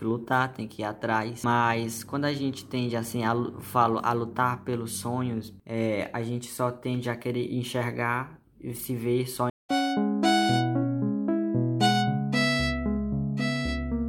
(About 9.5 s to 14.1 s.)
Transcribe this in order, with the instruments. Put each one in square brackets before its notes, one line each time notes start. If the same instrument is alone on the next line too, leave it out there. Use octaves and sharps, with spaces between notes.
[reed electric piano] C#4 [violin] F#5
[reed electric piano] G#3
[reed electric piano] E4 [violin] F#5
[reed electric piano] B2
C#4
G#3
E4
B2
[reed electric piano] G#3 [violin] F#5
[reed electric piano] C#3
[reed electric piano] B3 [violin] E5
[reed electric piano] C#2
G#3
C#3
[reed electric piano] B3 [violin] E5
[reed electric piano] C#2
A#3